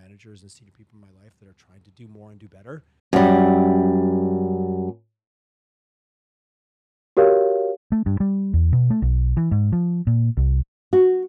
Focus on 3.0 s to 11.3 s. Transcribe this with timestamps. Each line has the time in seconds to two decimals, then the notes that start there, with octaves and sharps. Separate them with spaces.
3.13 F#2 G3
7.17 F#4 G4 A#4 C#5 F5
7.92 A3
8.06 G2
8.20 G3
8.54 E2
8.73 B2
8.90 A3
9.02 B1
9.37 E3
9.51 G#2
9.72 F3
10.07 A#2
10.37 C2
10.93 F#4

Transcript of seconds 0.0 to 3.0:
managers, and senior people in my life that are trying to do more and do better